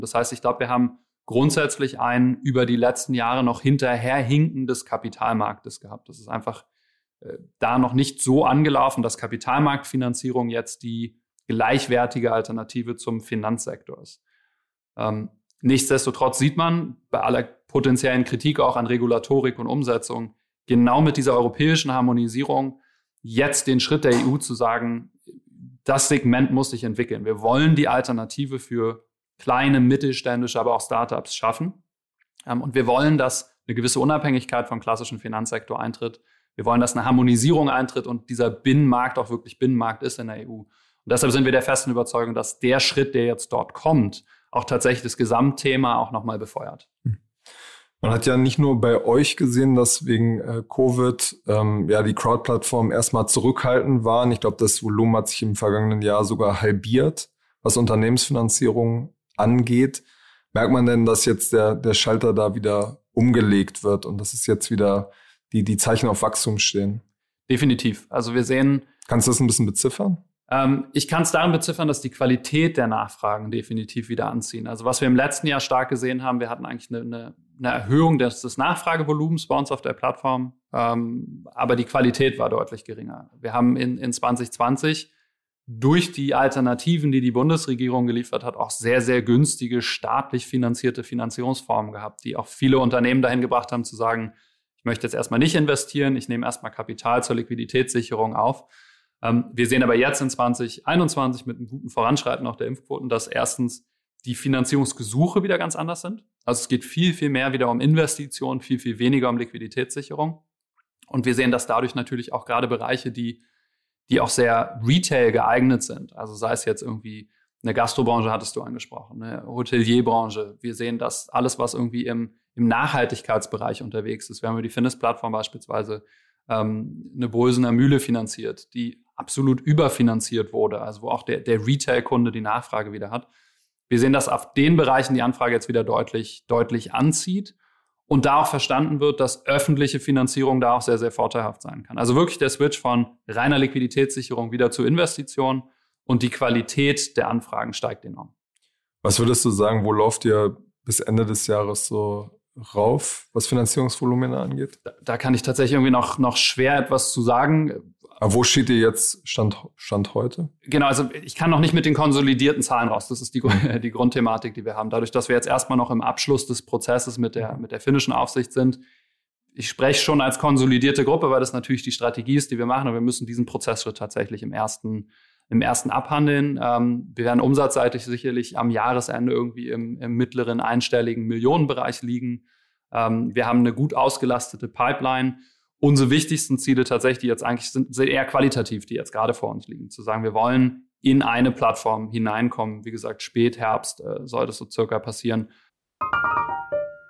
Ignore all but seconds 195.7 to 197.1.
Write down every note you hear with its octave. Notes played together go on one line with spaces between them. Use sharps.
C6 D#6
D6 F6
A#5 D6
D#6
A#5 D6
G5 A#5
D5